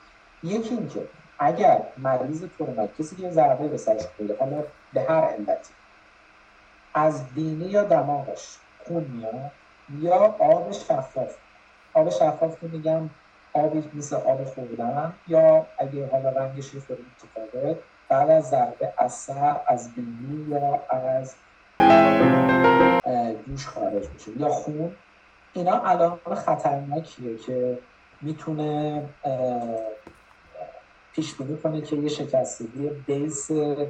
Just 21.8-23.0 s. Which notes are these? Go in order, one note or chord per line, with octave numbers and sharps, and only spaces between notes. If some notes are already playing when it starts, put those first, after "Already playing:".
Already playing: E3 G#3 C4 G5 G#5
E5
C#5
C3 F3 C4
C5
A#4
F3 C4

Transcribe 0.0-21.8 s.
یکی اینکه اگر مریض ترومات کسی که ضربه به سرش حالا به هر علتی از بینی یا دماغش خون میاد یا آب شفاف؟ آب شفاف که میگم آبی مثل آب خوردن یا اگه حالا رنگش یه خورده متفاوت بعد از ضربه اثر از بینی یا از